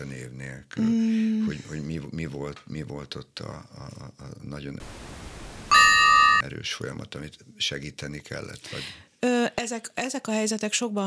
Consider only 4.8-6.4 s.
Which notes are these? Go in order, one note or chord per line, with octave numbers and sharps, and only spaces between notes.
D6 D#6 A6 A#6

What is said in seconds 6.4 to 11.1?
erős folyamat, amit segíteni kellett? Vagy... Ö, ezek, ezek a helyzetek sokban